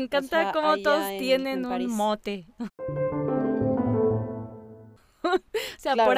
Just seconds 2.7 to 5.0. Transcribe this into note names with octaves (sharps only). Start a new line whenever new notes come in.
C5
D3
C5
D3 D4
C4
A3
C4
A2 C4
B3
A2
A3
A2